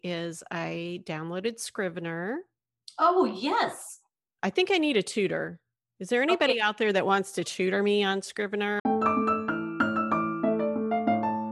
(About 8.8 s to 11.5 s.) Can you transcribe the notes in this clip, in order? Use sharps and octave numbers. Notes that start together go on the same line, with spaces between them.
A3 G5
E6
D6
A3
E6
E3 F6
A2 F6
E6
E3 D6
A3 E5
D5
A3
F5
A2 F5
A5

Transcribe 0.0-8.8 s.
Is I downloaded Scrivener. Oh yes. I think I need a tutor. Is there anybody okay. out there that wants to tutor me on Scrivener?